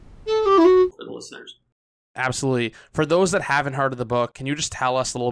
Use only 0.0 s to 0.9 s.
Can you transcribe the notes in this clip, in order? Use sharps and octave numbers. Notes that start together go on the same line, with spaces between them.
A4
G4
E4
F#4